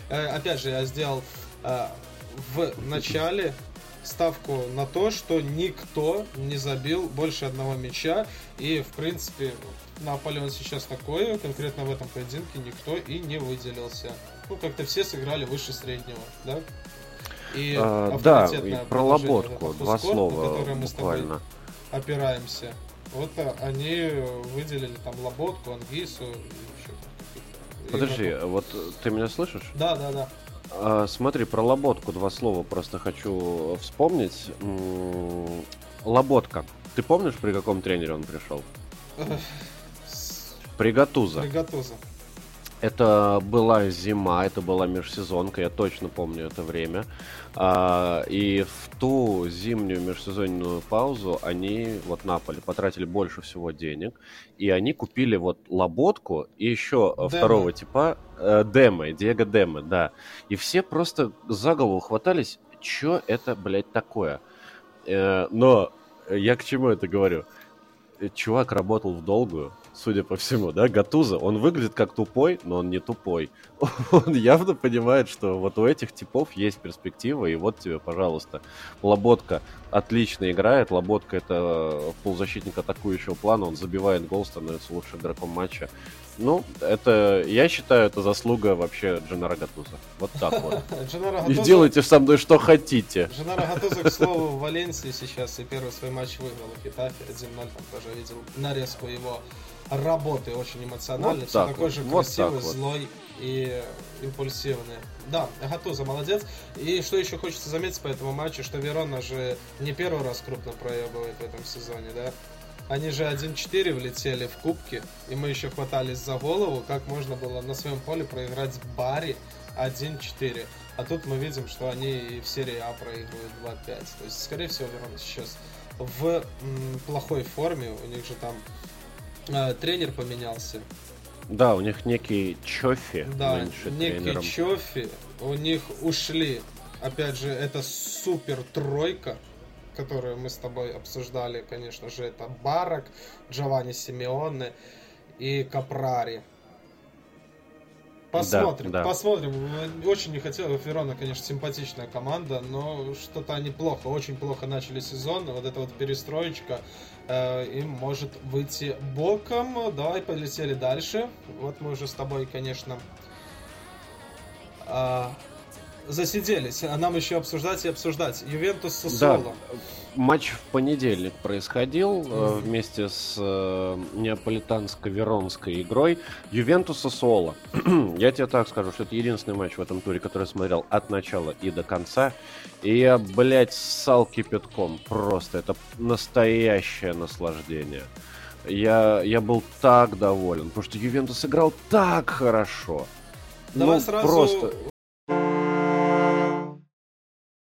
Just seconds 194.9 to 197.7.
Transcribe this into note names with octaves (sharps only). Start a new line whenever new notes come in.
D3 F3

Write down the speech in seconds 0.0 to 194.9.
Э, опять же, я сделал э, в начале ставку на то, что никто не забил больше одного мяча. И, в принципе, Наполеон сейчас такой, конкретно в этом поединке никто и не выделился. Ну, как-то все сыграли выше среднего, да? И А, Да, и про Лоботку. Два на слова которое мы с тобой буквально. опираемся. Вот а, они выделили там Лоботку, Ангису Подожди, вот ты меня слышишь? Да, да, да. А, смотри, про Лоботку два слова просто хочу вспомнить. М, Лоботка. Ты помнишь, при каком тренере он пришел? С- При Гатузо. Это была зима, это была межсезонка, я точно помню это время. А, и в ту зимнюю межсезонную паузу они, вот Наполе, потратили больше всего денег. И они купили вот Лоботку и еще Демо. второго типа э, Демо, Диего Демо, да. И все просто за голову хватались, что это, блядь, такое. Э, но я к чему это говорю? Чувак работал в долгую, судя по всему, да, Гатуза, он выглядит как тупой, но он не тупой. Он явно понимает, что вот у этих типов есть перспектива, и вот тебе, пожалуйста, Лоботка отлично играет, Лоботка это полузащитник атакующего плана, он забивает гол, становится лучшим игроком матча. Ну, это, я считаю, это заслуга вообще Дженара Гатуза. Вот так вот. И делайте со мной что хотите. Дженаро Гатуза, к слову, в Валенсии сейчас и первый свой матч выиграл в Хитафе 1-0, там тоже видел нарезку его работы, очень эмоциональный, Вот все так такой вот, же вот красивый, вот. злой и импульсивный. Да, Гатуза молодец. И что еще хочется заметить по этому матчу, что Верона же не первый раз крупно проебывает в этом сезоне, да? Они же 1-4 влетели в кубки, и мы еще хватались за голову, как можно было на своем поле проиграть баре 1-4. А тут мы видим, что они и в серии А проигрывают 2-5. То есть, скорее всего, Верона сейчас в м, плохой форме. У них же там э, тренер поменялся. Да, у них некий Чофи Да, некий тренером. Чофи. У них ушли, опять же, это супер тройка, которую мы с тобой обсуждали, конечно же, это Барак, Джованни Симеоне и Капрари. Посмотрим, да. посмотрим. Очень не хотел. Верона, конечно, симпатичная команда, но что-то они плохо, очень плохо начали сезон. Вот эта вот перестроечка э, им может выйти боком. Давай полетели дальше. Вот мы уже с тобой, конечно, а, засиделись. А нам еще обсуждать и обсуждать. Ювентус Да, Сосоло. Матч в понедельник происходил Мгм. вместе с э, неаполитанско-веронской игрой Ювентуса Соло. я тебе так скажу, что это единственный матч в этом туре, который я смотрел от начала и до конца. И я, блядь, ссал кипятком. Просто это настоящее наслаждение. Я, я был так доволен, потому что Ювентус играл так хорошо. Давай ну, сразу просто.